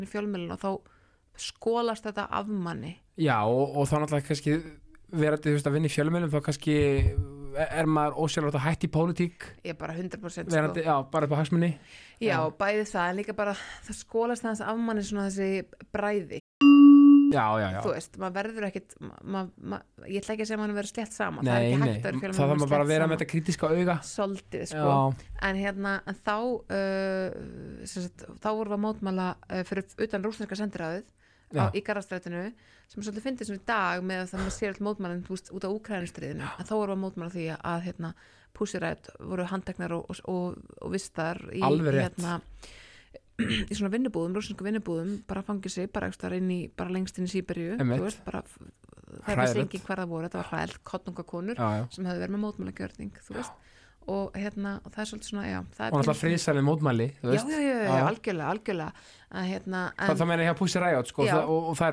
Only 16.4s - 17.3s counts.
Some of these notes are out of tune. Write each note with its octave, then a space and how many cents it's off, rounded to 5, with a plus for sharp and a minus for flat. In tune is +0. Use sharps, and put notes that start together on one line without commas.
C#4 +45